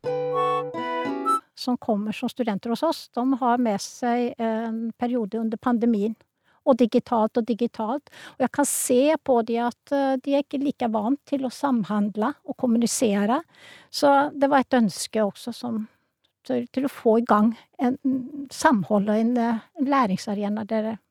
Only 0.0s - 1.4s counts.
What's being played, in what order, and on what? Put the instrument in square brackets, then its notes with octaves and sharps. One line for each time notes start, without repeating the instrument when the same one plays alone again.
[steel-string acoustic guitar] D3 B4 G5
[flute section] A4 F#5 C#6
[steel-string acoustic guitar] B3 E4 [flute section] B4 B5
[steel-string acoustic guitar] C#4 F#4 G4
[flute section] E6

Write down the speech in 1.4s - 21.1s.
som kommer som studenter hos oss, de har med seg en periode under pandemien. Og digitalt og digitalt. Og jeg kan se på dem at eh, de er ikke like vant til å samhandle og kommunisere. Så det var et ønske også som, til å få i gang en samhold og en, eh, en læringsarena der det